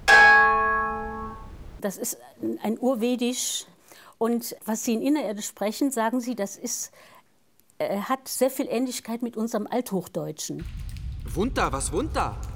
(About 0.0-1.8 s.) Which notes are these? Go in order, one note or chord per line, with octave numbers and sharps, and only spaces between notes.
A3 G#5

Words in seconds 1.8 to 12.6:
Das ist ein Urvedisch. Und was Sie in Innererde sprechen, sagen Sie, das ist, äh, hat sehr viel Ähnlichkeit mit unserem Althochdeutschen. Wunder, was Wunder?